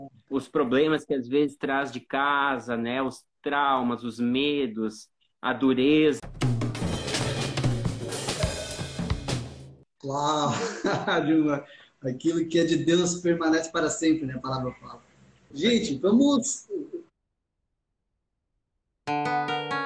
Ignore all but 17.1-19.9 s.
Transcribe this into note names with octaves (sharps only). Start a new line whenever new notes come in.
D3
B3
A#4
C#4